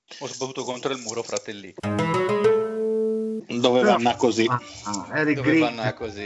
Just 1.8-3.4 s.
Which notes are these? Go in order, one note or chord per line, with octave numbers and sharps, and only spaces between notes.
G#2
E3
F#3
G#3
A3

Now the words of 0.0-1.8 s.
ho sbattuto contro il muro fratelli.